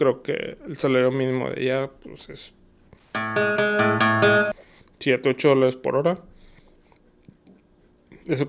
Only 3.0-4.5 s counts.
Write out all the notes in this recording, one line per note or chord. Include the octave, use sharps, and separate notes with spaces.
A2
G#3
G#3
A2
A2
G#3